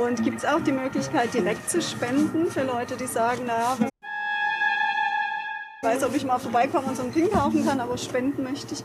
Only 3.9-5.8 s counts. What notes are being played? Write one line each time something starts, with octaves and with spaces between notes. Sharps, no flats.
G#5 A5